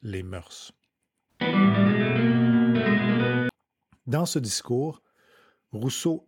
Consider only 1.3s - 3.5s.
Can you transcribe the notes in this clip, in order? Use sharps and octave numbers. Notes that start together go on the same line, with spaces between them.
E3 B3
G3
A2
G3
B2 G#3
A3
B2
A#3
B2
B2
B2 A3
G#3
B2 G#3
A#3
B2 B3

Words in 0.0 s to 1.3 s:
les mœurs?